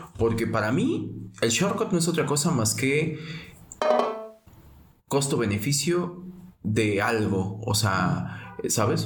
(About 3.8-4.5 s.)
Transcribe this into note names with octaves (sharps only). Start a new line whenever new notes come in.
D#4
B3
A3